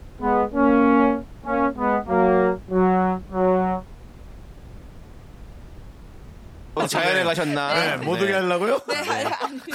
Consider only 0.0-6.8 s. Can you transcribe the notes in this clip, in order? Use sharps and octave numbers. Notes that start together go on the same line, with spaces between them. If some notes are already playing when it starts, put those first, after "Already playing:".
G#3 B3
A#3 C#4
A#3 C#4
G#3 B3
F#3 A#3
F#3
F#3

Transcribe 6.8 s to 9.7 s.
어디 자연에 가셨나? 네, 못 오게 하려고요? 네,